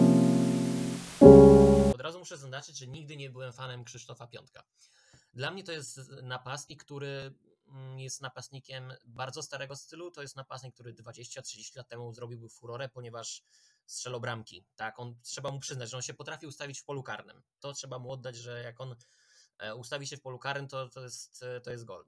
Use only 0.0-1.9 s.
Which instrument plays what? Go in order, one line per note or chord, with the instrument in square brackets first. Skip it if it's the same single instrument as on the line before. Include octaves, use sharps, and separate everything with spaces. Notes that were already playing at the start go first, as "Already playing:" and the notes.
Already playing: [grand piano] C3 F3 A#3 C#4
C#2 C#3 G3 C#4